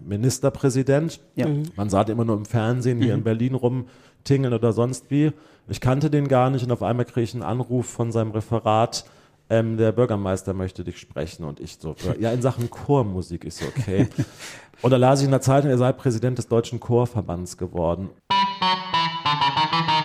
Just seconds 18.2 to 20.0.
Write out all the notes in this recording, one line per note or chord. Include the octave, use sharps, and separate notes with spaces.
G3
F#3
E3
D3
C#3
D#3
E3
D#3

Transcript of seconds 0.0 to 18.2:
Ministerpräsident. Ja. Mhm. Man sah den immer nur im Fernsehen hier mhm. in Berlin rum tingeln oder sonst wie. Ich kannte den gar nicht und auf einmal kriege ich einen Anruf von seinem Referat, ähm, der Bürgermeister möchte dich sprechen und ich so, ja, in Sachen Chormusik ist so, okay. Und da las ich in der Zeitung, er sei Präsident des Deutschen Chorverbands geworden.